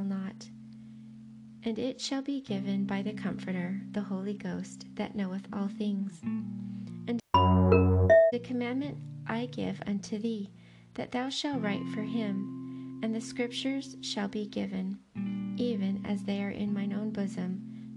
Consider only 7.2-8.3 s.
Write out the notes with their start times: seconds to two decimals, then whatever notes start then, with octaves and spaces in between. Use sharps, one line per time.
7.34 F#2 B5
7.72 A#4
8.10 E5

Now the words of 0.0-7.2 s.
not. And it shall be given by the Comforter, the Holy Ghost, that knoweth all things. And